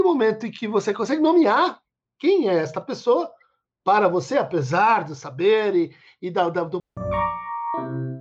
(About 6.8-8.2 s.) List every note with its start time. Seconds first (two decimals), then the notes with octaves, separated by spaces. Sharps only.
6.97 A#1 F#2 D5
7.11 A#5 C#6 D6
7.74 C3 E4